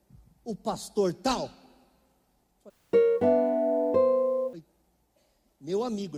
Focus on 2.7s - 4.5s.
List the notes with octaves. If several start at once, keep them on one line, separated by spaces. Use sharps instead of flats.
A#4 C#5
B3 D4 E5
C5